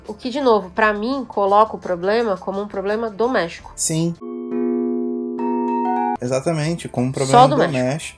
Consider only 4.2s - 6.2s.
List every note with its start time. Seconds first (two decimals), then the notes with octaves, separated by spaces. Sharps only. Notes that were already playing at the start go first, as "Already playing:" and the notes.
Already playing: B3 F4 G#4 C#6
4.51 B3 F4 G#4
5.38 B3 F4 G#4 A#5
5.68 A#5
5.85 F#5
5.96 G#5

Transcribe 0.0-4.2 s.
O que, de novo, para mim, coloca o problema como um problema do México, Sim,